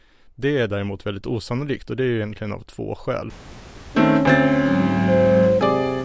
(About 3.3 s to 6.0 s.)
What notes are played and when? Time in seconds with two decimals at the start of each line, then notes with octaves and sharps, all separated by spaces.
3.96 D#3 A3 C4 C#4
4.25 D2 C4 A6
4.61 G#2 F#3
5.08 C5
5.61 C3 G#4 D5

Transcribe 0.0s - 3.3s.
det är däremot väldigt osannolikt och det är egentligen av två skäl.